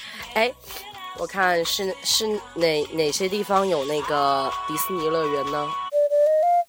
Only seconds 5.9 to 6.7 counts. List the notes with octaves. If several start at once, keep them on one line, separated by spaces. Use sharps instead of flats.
D5
D5
D#5
F5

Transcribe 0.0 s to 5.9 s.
哎，我看是是哪哪些地方有那个迪士尼乐园呢？